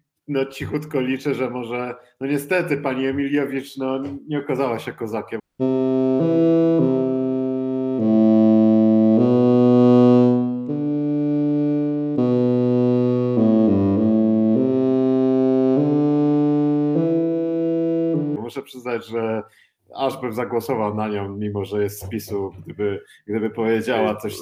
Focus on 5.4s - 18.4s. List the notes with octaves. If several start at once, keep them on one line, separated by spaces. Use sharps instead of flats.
C3
E3
C3
A2
B2
D3
B2
A2
G2
A2
C3
D3
E3
D3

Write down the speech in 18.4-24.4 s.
Muszę przyznać, że aż bym zagłosował na nią, mimo że jest z PiSu, gdyby, gdyby powiedziała coś w